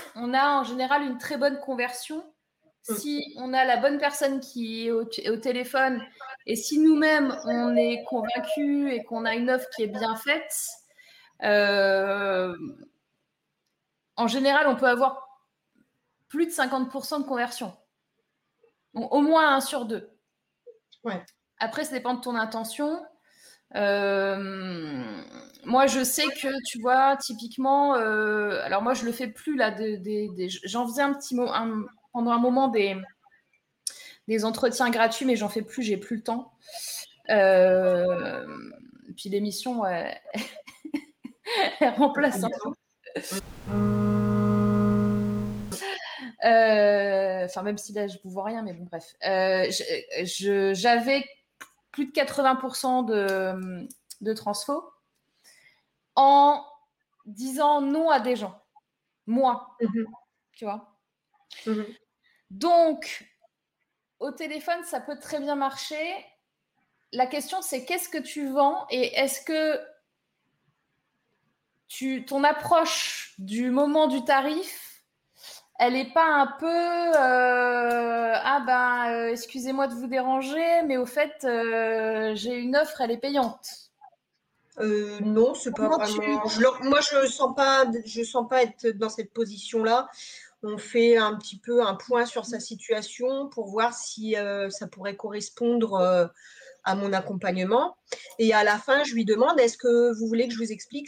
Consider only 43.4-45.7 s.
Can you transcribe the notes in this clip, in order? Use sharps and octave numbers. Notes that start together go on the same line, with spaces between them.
A#2 G#3